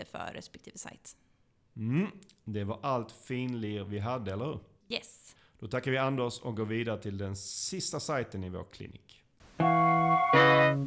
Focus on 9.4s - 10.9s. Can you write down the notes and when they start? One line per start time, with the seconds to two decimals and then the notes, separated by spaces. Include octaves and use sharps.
9.60 E3 F5 F#5 C#6
10.34 C#3 E3 B4 D#5